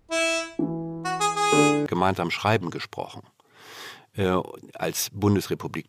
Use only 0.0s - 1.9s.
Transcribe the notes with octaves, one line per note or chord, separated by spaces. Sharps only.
E4
E3
F#4
G#4
G#4
D3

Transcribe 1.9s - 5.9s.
gemeinsam schreiben, gesprochen äh, als Bundesrepublik